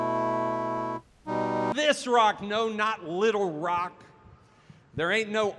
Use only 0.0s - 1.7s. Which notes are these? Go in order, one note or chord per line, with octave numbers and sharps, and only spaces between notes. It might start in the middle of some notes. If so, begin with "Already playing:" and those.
Already playing: B2 A3 E4
B2 G3 D#4